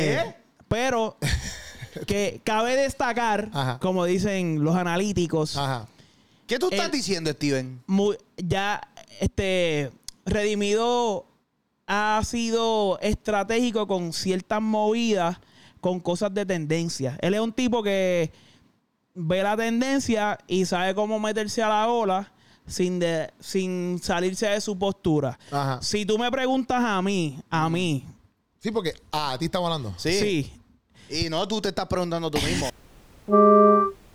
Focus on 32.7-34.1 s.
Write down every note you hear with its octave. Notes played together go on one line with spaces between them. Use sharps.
G#3 G4